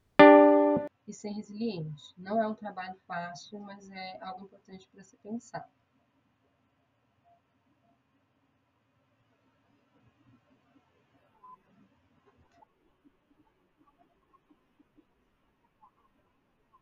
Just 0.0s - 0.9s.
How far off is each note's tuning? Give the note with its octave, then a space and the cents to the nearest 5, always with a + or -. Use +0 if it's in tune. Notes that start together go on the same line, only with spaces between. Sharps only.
D4 +0 G4 +20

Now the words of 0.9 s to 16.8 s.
e ser resiliente. Não é um trabalho fácil, mas é algo importante para se pensar.